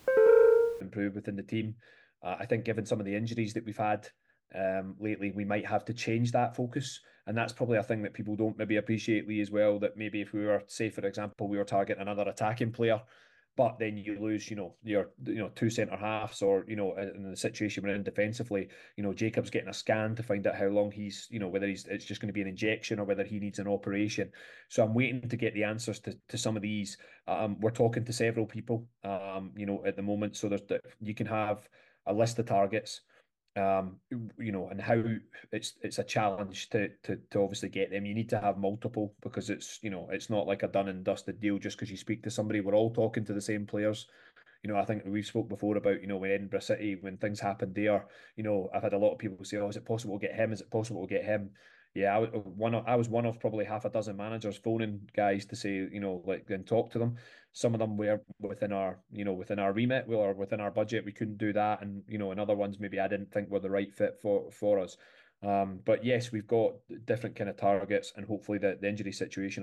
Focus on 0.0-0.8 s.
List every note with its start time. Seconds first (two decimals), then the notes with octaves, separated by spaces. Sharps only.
0.08 C5
0.17 A4
0.26 A#4